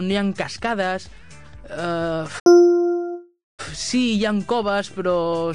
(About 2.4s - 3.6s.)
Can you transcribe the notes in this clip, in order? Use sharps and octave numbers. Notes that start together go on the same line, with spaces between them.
F4